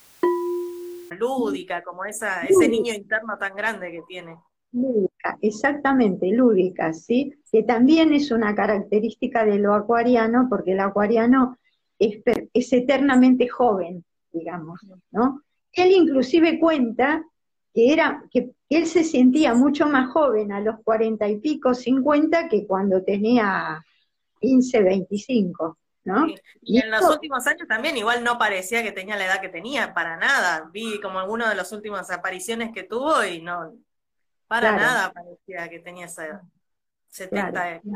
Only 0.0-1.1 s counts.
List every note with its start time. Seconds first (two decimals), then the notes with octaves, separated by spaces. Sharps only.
0.23 F4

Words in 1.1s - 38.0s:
lúdica, como esa, ese niño interno tan grande que tiene. Lúdica, exactamente, lúdica, ¿sí? Que también es una característica de lo acuariano, porque el acuariano es, es eternamente joven, digamos, ¿no? Él inclusive cuenta que era, que él se sentía mucho más joven a los cuarenta y pico, cincuenta, que cuando tenía 15, 25. Y, en los últimos años también igual no parecía que tenía la edad que tenía, para nada. Vi como alguna de las últimas apariciones que tuvo y no, para nada parecía que tenía esa edad. 70,